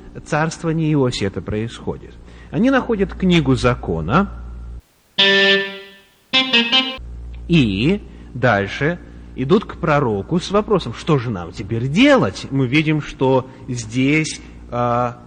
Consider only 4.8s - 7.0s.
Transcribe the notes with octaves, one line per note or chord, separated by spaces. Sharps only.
G3
C4
A#3
C4